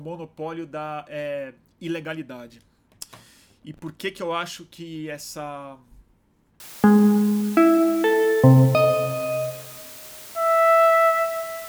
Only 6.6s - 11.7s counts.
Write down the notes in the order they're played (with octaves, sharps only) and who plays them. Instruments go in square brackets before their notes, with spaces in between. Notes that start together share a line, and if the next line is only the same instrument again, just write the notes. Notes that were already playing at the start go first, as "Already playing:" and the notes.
[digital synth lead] G#3
E4
A4
C3
D#5
[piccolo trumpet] E5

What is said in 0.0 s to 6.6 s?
monopólio da é, ilegalidade. E por que, que eu acho que essa